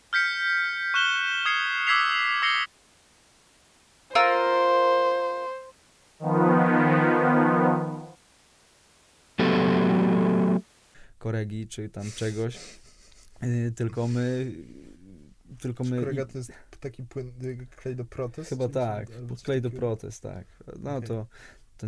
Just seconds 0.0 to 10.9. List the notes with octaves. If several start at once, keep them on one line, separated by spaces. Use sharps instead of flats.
F6 G6 B6 C#7
C#6 F#6 E7 G7
D#6 G#6 C7 C#7
D6 E6 G#6 B6 C7 F7
D6 E6 A#6 C7 C#7 G7
F4 A#4 C5 E6
D#3 F3 B3
F#3 A3 B3 F#4 G4 A4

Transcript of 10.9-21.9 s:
koregi, czy tam czegoś. Y, tylko my tylko my kolega to jest taki płyn, klej do protest? Chyba tak, klej do protest, tak. No Okej. to, to